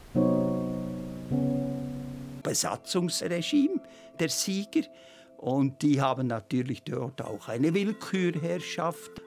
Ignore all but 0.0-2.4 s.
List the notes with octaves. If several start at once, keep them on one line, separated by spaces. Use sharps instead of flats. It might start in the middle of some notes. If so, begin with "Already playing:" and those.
C3 F#3 B3 D#4 C5 C#5
C#3 B3 C#4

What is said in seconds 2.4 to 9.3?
Besatzungsregime der Sieger und die haben natürlich dort auch eine Willkürherrschaft